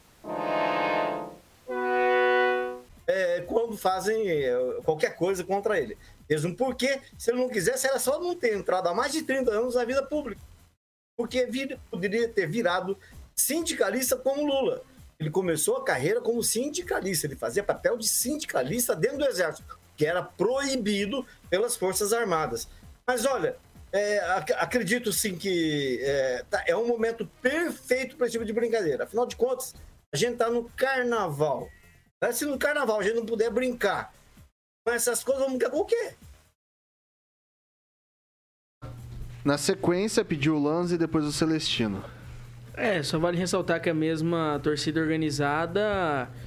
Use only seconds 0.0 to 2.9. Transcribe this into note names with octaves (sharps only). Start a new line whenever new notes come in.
D3 E3 F3 G#3 A3 D#4
B3 F#4 B4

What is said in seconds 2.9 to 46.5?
é, quando fazem é, qualquer coisa contra ele. Mesmo porque, se ele não quisesse, era só não ter entrado há mais de 30 anos na vida pública. Porque vir, poderia ter virado sindicalista como Lula. Ele começou a carreira como sindicalista, ele fazia papel de sindicalista dentro do Exército, que era proibido pelas Forças Armadas. Mas olha, é, acredito sim que é, tá, é um momento perfeito para esse tipo de brincadeira. Afinal de contas, a gente tá no carnaval. Se no carnaval a gente não puder brincar com essas coisas, vamos brincar com o quê? Na sequência, pediu o Lanz e depois o Celestino. É, só vale ressaltar que a mesma torcida organizada